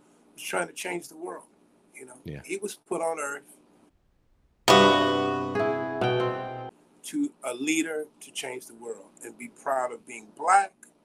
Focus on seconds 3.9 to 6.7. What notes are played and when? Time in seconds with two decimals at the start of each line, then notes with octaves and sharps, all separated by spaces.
4.68 G2 C3 B3 F#4
5.55 E4 G#4
6.01 B2 G5
6.20 C4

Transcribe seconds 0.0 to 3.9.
was trying to change the world. You know, yeah. he was put on earth